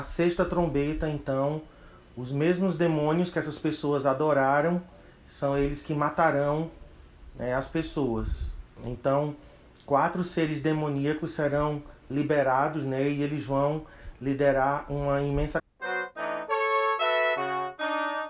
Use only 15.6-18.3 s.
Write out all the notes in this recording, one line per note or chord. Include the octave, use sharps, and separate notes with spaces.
F#3 B3 F#4 C5
E3 A3 D4 D#4
A4 C#5
F#4 A4 B4 E5
C#3 F#4
D4 D#4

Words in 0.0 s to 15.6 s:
sexta trombeta, então, os mesmos demônios que essas pessoas adoraram são eles que matarão né, as pessoas. Então, quatro seres demoníacos serão liberados né, e eles vão liderar uma imensa